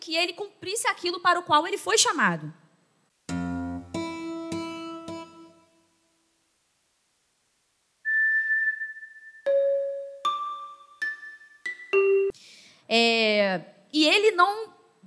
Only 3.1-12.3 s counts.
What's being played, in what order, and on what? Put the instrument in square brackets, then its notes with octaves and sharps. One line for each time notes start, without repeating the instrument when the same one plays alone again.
[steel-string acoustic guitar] F2
E4
E4
E4
[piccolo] A6
[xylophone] C#5
D6
A6
B6
G4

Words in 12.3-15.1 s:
É, e ele não